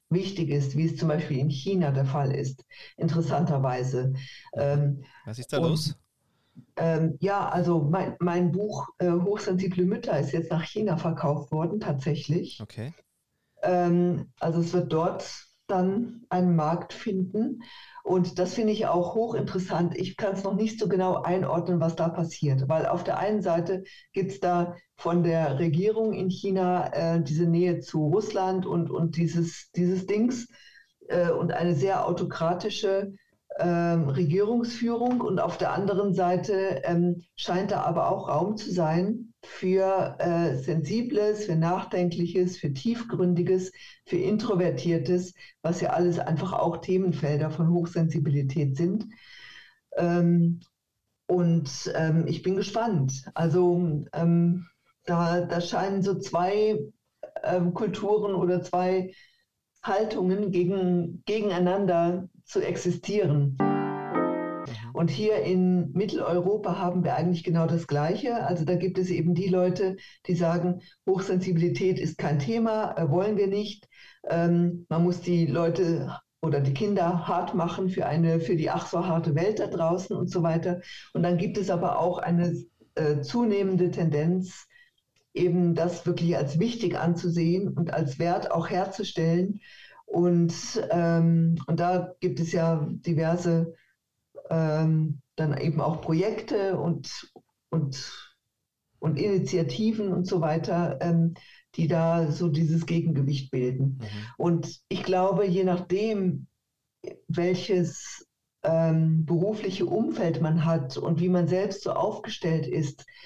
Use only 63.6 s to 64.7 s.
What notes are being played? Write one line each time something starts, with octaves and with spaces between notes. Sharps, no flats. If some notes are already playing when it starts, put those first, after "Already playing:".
Already playing: D3 G3 A#3 D4 G4
F3 C4 D#4 A4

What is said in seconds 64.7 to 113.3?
Mhm. Und hier in Mitteleuropa haben wir eigentlich genau das Gleiche. Also da gibt es eben die Leute, die sagen, Hochsensibilität ist kein Thema, äh, wollen wir nicht. Ähm, man muss die Leute oder die Kinder hart machen für eine, für die ach so harte Welt da draußen und so weiter. Und dann gibt es aber auch eine äh, zunehmende Tendenz, eben das wirklich als wichtig anzusehen und als Wert auch herzustellen Und, ähm, und da gibt es ja diverse ähm, dann eben auch Projekte und, und, und Initiativen und so weiter, ähm, die da so dieses Gegengewicht bilden. Mhm. Und ich glaube, je nachdem, welches ähm, berufliche Umfeld man hat und wie man selbst so aufgestellt ist,